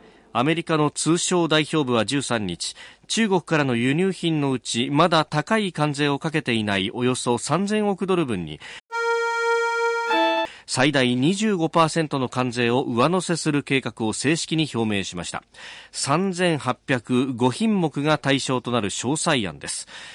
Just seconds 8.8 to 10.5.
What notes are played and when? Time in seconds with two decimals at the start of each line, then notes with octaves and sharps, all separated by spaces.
8.92 A#4
10.07 E4 A5